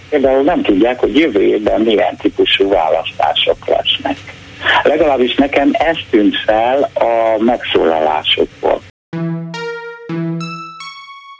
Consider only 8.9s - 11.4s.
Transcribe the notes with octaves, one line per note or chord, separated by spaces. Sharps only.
E3
A#4
E3
E6
C#6